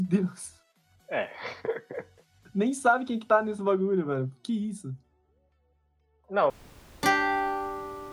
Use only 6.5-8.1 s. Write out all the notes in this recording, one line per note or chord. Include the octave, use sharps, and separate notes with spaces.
D4 G4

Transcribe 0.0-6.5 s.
Deus. É. Nem sabe quem que tá nesse bagulho, velho. Que isso? Não,